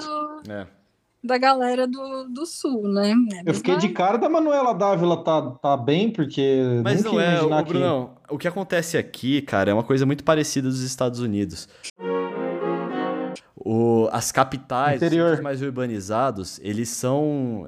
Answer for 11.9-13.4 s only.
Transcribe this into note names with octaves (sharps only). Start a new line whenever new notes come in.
F#3 C#4 A#4
F3 G#3 C4
F3 A#3 C#4 G#4
D#3 F#3 C4 F#4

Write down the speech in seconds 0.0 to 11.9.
Do, é. da galera do, do Sul, né? É eu fiquei de cara da Manuela Dávila tá, tá bem, porque. Mas não é, o, Brunão, que... o que acontece aqui, cara, é uma coisa muito parecida dos Estados Unidos.